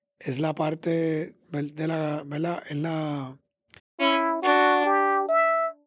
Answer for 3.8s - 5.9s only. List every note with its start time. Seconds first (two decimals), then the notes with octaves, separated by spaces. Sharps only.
3.99 C#4 E4
4.42 D4 F#4
4.85 G4
5.29 E5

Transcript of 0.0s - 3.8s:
es la parte de la, ¿verdad? Es la,